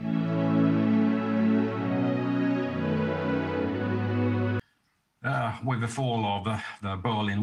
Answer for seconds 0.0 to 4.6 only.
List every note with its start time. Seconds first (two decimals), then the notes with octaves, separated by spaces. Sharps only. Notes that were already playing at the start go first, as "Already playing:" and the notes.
Already playing: A2 E3 A3 C#4 E5
0.79 A2 F#3 A3 C#4
1.69 B2 F#3 C#4 D#5
2.13 C#5
2.60 F#2 D#3 A3 C#4 B4
3.05 B4
3.50 G#2 F#3 B3 F#4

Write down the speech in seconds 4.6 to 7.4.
uh, with the fall of the, the Berlin